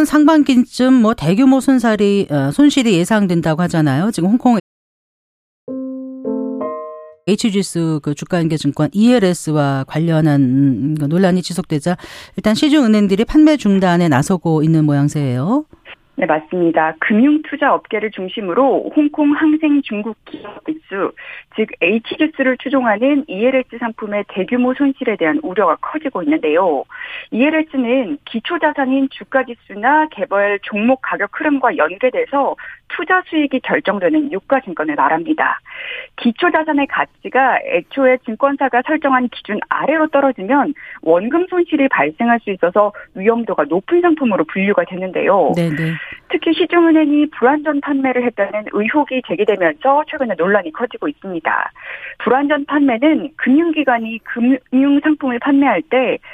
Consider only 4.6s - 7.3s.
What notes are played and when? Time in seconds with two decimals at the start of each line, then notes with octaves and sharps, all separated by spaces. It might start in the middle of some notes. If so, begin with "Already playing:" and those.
5.68 C4
6.25 A3 C4
6.60 A#4 D#5 C6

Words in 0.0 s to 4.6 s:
상반기쯤 뭐 대규모 손실이 어, 손실이 예상된다고 하잖아요. 지금 홍콩